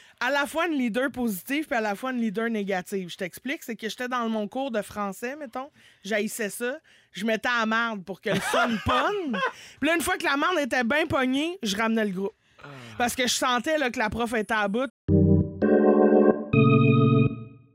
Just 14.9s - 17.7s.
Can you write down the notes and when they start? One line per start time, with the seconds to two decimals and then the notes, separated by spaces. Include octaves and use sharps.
15.08 F#2 D#3 G3
15.62 G#3 A3 D4 F#4 C5
16.53 A#2 C#3 A3 D#6